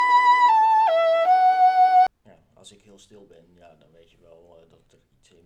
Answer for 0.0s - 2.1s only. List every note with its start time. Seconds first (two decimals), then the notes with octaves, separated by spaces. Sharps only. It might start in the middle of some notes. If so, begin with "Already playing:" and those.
Already playing: B5
0.49 A5
0.88 E5
1.27 F#5